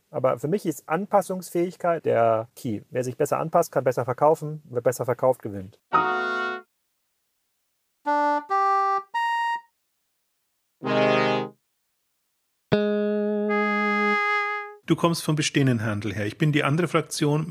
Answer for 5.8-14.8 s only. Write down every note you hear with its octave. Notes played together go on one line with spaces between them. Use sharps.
A3 B3 F#4 F5 A#5 D#6
D4
G4
A#5
C3 D#3 G#3
G#3
G#4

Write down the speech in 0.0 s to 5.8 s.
Aber für mich ist Anpassungsfähigkeit der Key. Wer sich besser anpasst, kann besser verkaufen, wer besser verkauft, gewinnt.